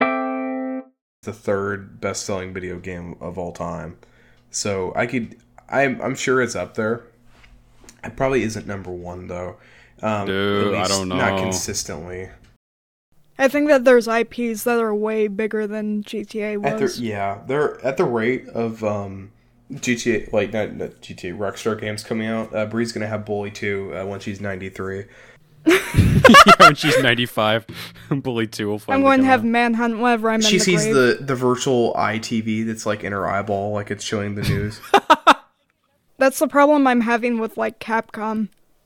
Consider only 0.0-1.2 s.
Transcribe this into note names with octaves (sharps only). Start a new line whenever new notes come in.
C4 A4 E5 G5 D6